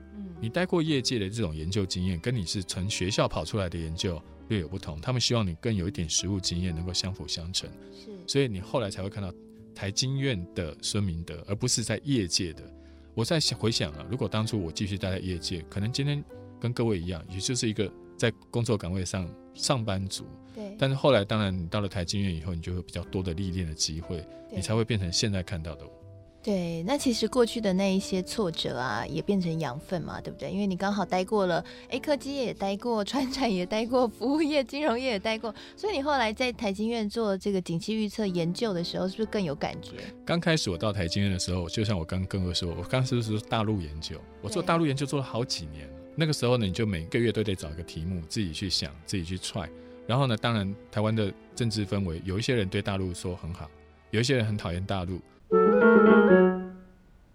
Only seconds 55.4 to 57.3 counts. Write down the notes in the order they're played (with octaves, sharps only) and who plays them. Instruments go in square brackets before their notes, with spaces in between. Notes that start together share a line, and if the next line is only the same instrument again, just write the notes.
[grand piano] F#3 [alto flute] A4
[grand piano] G#3
[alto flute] B4
[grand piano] A3 [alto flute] A#4
[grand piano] G#3 [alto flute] A4
[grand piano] A3
[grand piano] G#3 [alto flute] A#4
[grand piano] F#3 [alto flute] C#5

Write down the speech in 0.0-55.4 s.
嗯，你待过业界的这种研究经验，跟你是从学校跑出来的研究略有不同。他们希望你更有一点实务经验，能够相辅相成。是，所以你后来才会看到台经院的孙明德，而不是在业界的。我在想回想啊，如果当初我继续待在业界，可能今天跟各位一样，也就是一个在工作岗位上上班族。对。但是后来，当然你到了台经院以后，你就会比较多的历练的机会，你才会变成现在看到的我。对，那其实过去的那一些挫折啊，也变成养分嘛，对不对？因为你刚好待过了，哎，科技业也待过，川产也待过，服务业、金融业也待过，所以你后来在台经院做这个景气预测研究的时候，是不是更有感觉？刚开始我到台经院的时候，就像我刚跟我说，我刚是不是说大陆研究？我做大陆研究做了好几年，那个时候呢，你就每个月都得找一个题目，自己去想，自己去踹。然后呢，当然台湾的政治氛围，有一些人对大陆说很好，有一些人很讨厌大陆。